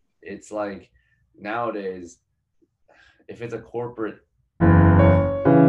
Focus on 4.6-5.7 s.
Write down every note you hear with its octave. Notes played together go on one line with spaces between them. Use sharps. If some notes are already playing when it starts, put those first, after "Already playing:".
Already playing: F#1 E2 E3
C#5
C#3 E3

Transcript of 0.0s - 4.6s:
it's like nowadays, if it's a corporate